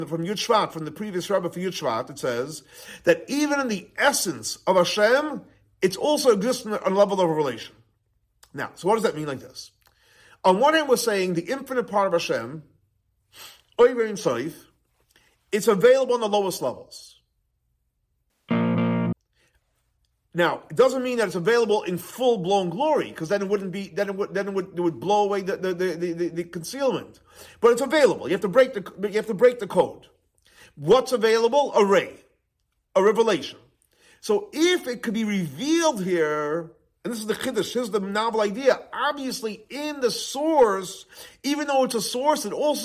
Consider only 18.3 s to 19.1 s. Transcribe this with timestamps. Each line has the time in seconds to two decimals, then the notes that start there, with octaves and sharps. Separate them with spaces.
18.51 A#2 F3 A#3
18.78 A#3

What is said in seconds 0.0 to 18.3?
the, from Yud Shvat, from the previous Rebbe for Yud Shvat, it says that even in the essence of Hashem, it's also exists on a level of relation. Now, so what does that mean like this? On one hand, we're saying the infinite part of Hashem, Oyverim Saif, it's available on the lowest levels.